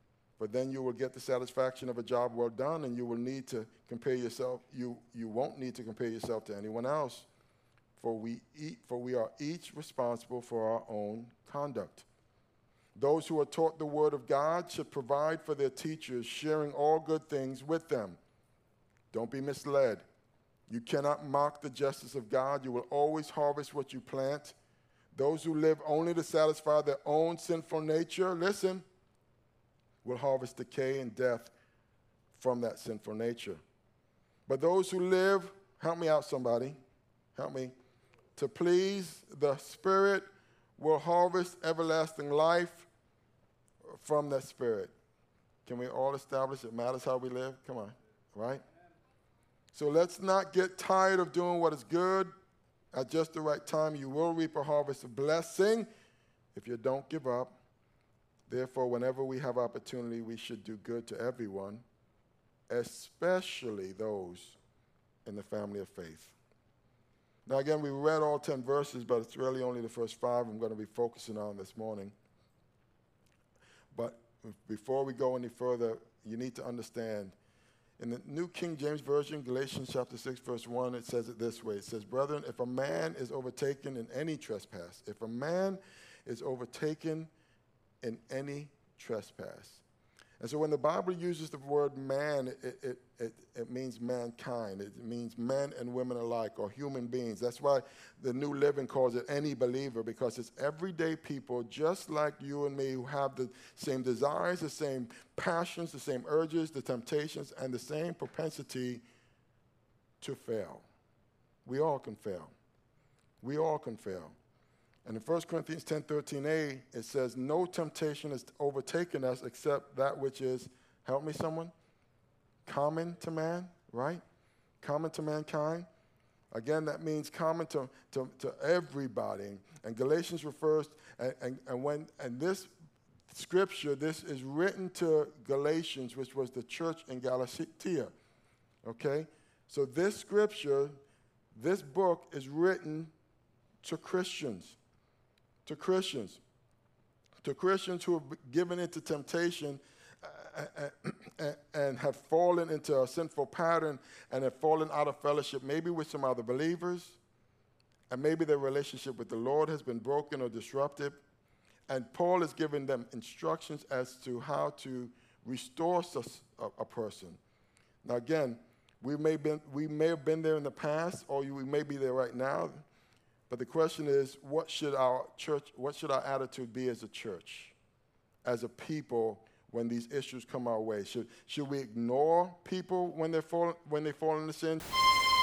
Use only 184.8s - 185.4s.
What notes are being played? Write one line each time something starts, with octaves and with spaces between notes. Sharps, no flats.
C6